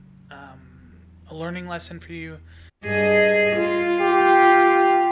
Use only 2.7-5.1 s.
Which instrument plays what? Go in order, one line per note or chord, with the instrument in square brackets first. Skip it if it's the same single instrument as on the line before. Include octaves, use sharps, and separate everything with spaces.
[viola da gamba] G2 G#4 D#5
F4
[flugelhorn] G4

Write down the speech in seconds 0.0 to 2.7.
um, a learning lesson for you,